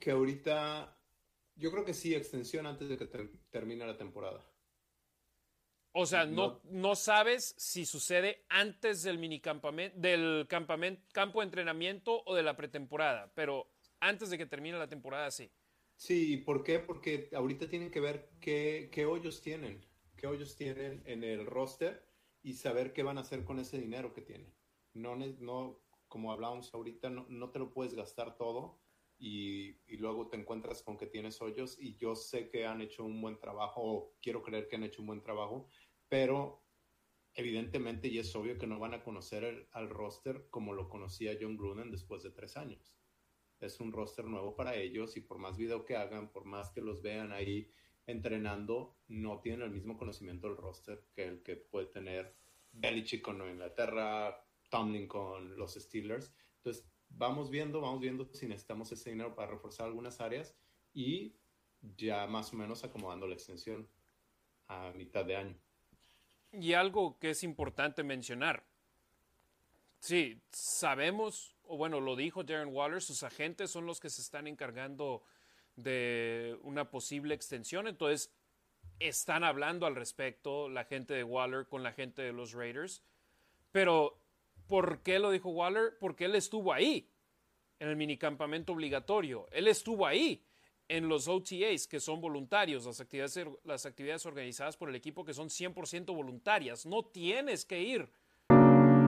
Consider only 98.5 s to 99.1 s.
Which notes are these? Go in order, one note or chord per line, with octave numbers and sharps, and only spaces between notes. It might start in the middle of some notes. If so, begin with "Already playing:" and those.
Already playing: C#3 F#3 A#3 D4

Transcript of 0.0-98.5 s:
que ahorita, yo creo que sí, extensión antes de que termine la temporada. O sea, no, no, sabes si sucede antes del minicampamento, del campamento, campo de entrenamiento o de la pretemporada, pero antes de que termine la temporada, sí. Sí, ¿por qué? Porque ahorita tienen que ver qué, qué hoyos tienen, qué hoyos tienen en el roster y saber qué van a hacer con ese dinero que tienen. No, no como hablábamos ahorita, no, no te lo puedes gastar todo y, y, luego te encuentras con que tienes hoyos y yo sé que han hecho un buen trabajo, o quiero creer que han hecho un buen trabajo, pero evidentemente y es obvio que no van a conocer al roster como lo conocía John Gruden después de tres años. Es un roster nuevo para ellos y por más video que hagan, por más que los vean ahí entrenando, no tienen el mismo conocimiento del roster que el que puede tener Belichick con Inglaterra, Tomlin con los Steelers. Entonces, vamos viendo, vamos viendo si necesitamos ese dinero para reforzar algunas áreas y ya más o menos acomodando la extensión a mitad de año. Y algo que es importante mencionar. Sí, sabemos, o bueno, lo dijo Darren Waller, sus agentes son los que se están encargando de una posible extensión, entonces están hablando al respecto la gente de Waller con la gente de los Raiders. Pero, ¿por qué lo dijo Waller? Porque él estuvo ahí, en el minicampamento obligatorio. Él estuvo ahí en los OTAs, que son voluntarios, las actividades, las actividades organizadas por el equipo que son 100% voluntarias. No tienes que ir.